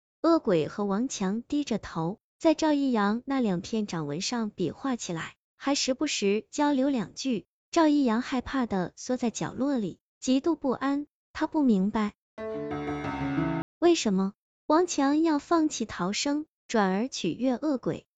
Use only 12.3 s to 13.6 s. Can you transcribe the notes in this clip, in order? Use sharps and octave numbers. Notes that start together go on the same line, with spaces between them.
A3
D3
D2
D2
C#2
C#3
E3